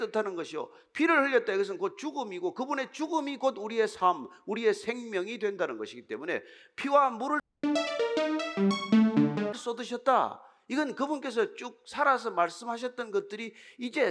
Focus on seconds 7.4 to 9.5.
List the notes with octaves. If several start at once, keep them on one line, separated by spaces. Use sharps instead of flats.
D4
E5
D5
A#4
D#4
E5
G3
C#6
A3
D3
G#3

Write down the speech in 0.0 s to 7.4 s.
뜻하는 것이요. 피를 흘렸다. 이것은 곧 죽음이고 그분의 죽음이 곧 우리의 삶 우리의 생명이 된다는 것이기 때문에 피와 물을